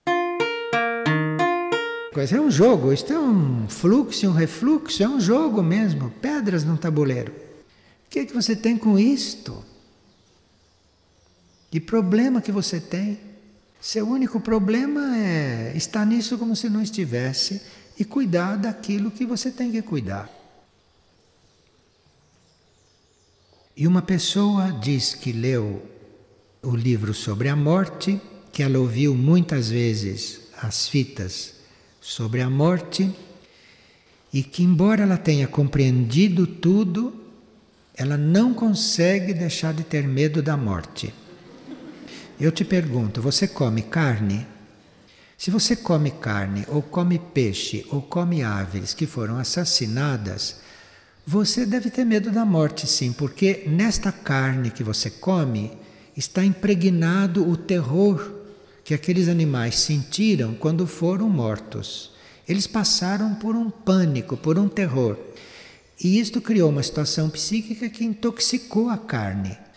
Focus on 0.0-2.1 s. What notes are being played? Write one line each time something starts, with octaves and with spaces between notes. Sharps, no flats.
F4
A#4
A#3
D#3
F4
A#4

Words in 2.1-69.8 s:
é um jogo, isto é um fluxo, um refluxo, é um jogo mesmo, pedras num tabuleiro. O que, é que você tem com isto? Que problema que você tem? Seu único problema é estar nisso como se não estivesse e cuidar daquilo que você tem que cuidar. E uma pessoa diz que leu o livro sobre a morte, que ela ouviu muitas vezes as fitas sobre a morte, e que, embora ela tenha compreendido tudo, ela não consegue deixar de ter medo da morte. Eu te pergunto: você come carne? Se você come carne, ou come peixe, ou come aves que foram assassinadas, você deve ter medo da morte, sim, porque nesta carne que você come está impregnado o terror que aqueles animais sentiram quando foram mortos. Eles passaram por um pânico, por um terror. E isto criou uma situação psíquica que intoxicou a carne.